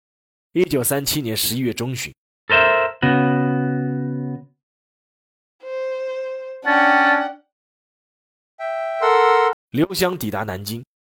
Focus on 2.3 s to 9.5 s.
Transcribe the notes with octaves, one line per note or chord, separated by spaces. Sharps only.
A4 A#4 C5 D#5 E5
C#3 B3 F#4
C5
C#4 D4 F#5 G5 A5
E5 G5
A4 A#4 F#5 C6 E6